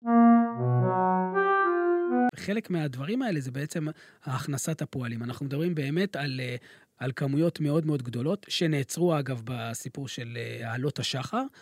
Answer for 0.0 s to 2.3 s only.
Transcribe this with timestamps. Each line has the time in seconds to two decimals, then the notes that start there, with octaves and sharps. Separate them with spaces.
0.05 A#3
0.53 B2
0.81 F#3
1.35 G4
1.63 F4
2.08 B3